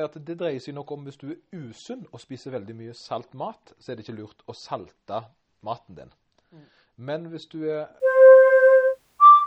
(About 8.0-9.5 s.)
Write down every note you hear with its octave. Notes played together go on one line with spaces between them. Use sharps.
C5
D6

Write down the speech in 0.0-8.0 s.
det at det dreier seg nok om hvis du er usunn og spiser veldig mye salt mat, så er det ikke lurt å salte maten din. Men hvis du er